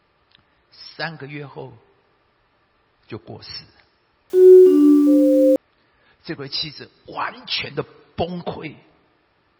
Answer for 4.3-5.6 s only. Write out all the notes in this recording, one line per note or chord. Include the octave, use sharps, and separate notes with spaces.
F#4
D4
C5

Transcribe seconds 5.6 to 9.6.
这位妻子完全的崩溃，